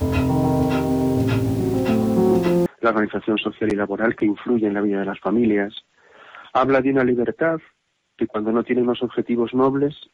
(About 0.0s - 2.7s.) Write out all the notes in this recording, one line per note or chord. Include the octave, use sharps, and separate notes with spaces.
F1
F1
D#3
D#3
F2
C3
C3
C3
A1
A1
A1
F#3
C4
A2
C4
F#3
F3
F3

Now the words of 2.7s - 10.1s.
la organización social y laboral que influye en la vida de las familias. Habla de una libertad que cuando no tiene unos objetivos nobles